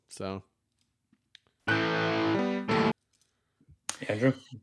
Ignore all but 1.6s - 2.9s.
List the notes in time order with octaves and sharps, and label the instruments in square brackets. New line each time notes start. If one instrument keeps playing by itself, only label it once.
[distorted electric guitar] A2 E3 [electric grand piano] F#6 G6
[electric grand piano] G3 B3
[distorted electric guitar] D#2 A2 [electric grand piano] A3 A4